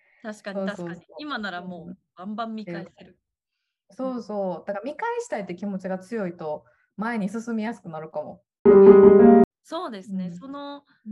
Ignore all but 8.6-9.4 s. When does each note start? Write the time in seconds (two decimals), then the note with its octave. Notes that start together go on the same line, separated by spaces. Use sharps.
8.65 G#3
8.70 G3
8.86 G#3
9.03 G#3
9.19 A#3